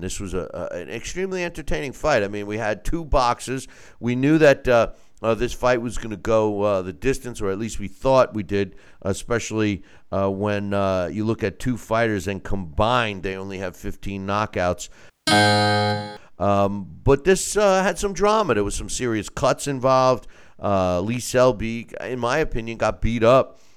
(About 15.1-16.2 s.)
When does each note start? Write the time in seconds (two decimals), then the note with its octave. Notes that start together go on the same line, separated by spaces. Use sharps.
15.27 G#2 D#4